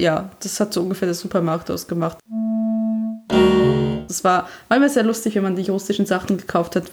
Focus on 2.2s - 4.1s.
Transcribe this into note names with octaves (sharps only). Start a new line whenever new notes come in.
A3
D2 D#3 G3 F#4
C#3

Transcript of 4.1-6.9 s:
Das war manchmal sehr lustig, wenn man die russischen Sachen gekauft hat,